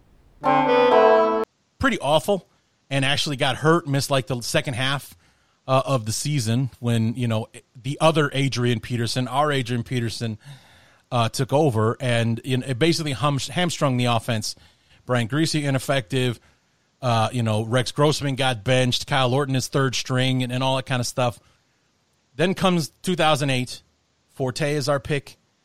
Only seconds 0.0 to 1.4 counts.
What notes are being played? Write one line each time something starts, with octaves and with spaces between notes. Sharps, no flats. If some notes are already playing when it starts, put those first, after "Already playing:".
D3 C4 A5
B3
A3 B3 E4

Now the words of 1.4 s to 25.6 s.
pretty awful and actually got hurt, missed like the second half uh, of the season when, you know, the other Adrian Peterson, our Adrian Peterson, uh, took over and you know, it basically hum- hamstrung the offense. Brian Griese ineffective. Uh, you know, Rex Grossman got benched. Kyle Orton is third string and, and all that kind of stuff. Then comes 2008. Forte is our pick